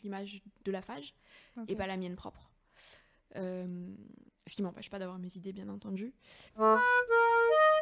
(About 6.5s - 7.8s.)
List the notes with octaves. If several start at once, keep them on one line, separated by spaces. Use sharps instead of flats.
A3
B4
A#4
D#5